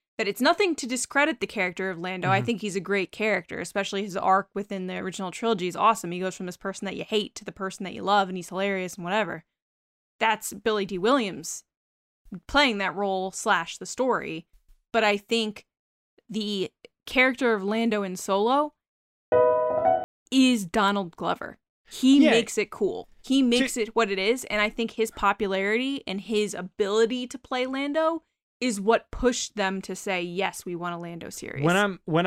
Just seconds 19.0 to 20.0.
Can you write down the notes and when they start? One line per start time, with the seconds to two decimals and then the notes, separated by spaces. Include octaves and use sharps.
19.32 B4 D#5
19.70 D#5
19.78 E5
19.85 F#5